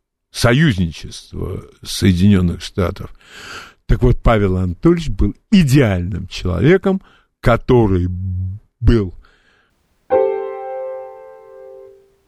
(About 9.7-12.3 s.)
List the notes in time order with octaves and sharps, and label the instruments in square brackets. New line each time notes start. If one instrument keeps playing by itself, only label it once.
[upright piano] G4 A4 C5 G5